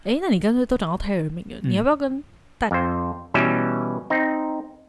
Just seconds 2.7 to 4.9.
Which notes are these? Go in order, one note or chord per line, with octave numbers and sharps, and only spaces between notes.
F2 C5
B2 E3 G3 C#4 E5
C4 D#4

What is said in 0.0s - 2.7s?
哎、欸，那你干脆都讲到胎儿命了，嗯、你要不要跟大？